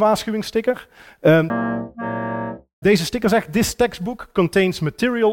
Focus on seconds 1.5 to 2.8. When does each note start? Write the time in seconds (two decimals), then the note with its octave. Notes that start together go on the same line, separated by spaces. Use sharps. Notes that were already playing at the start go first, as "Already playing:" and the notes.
Already playing: C2 A#2 F#3 A#3
1.97 C2 A#2 F#3 A#3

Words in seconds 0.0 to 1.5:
waarschuwingssticker. Um,